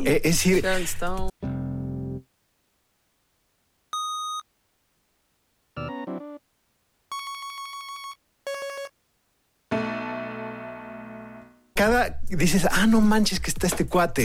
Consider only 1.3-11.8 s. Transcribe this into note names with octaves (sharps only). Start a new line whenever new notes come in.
F1 C#2 C3 G3
D#6
D#2 B2 D5 E6 F6
B3 C#4 A#5
F#3 C4 D4 E4
D4
C#6
C#5
B1 A3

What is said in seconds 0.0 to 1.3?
Eh, Es decir, Stone.